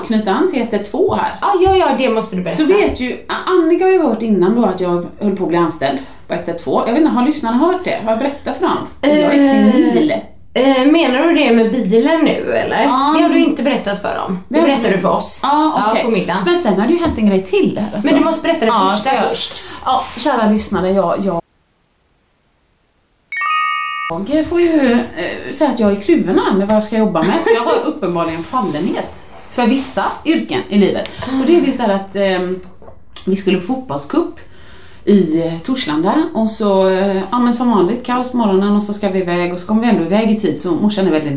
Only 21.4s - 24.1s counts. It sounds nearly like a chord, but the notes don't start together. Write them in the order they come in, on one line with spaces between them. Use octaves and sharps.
C#7 A#6 D6 D#6 D#7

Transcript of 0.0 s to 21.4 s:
att knyta an till 112 här. Ja, ja, ja, det måste du berätta. Så vet ju, Annika har ju hört innan då att jag höll på att bli anställd på 112. Jag vet inte, har lyssnarna hört det? Har jag berättat för dem? Jag är Eh, senil. Eh, menar du det med bilen nu eller? Ja. Det har du inte berättat för dem. Det berättade du för oss. Ja, okej. på middagen. Men sen har det ju hänt en grej till. Alltså. Men du måste berätta det Ja, första jag- först. Ja, kära lyssnare, jag,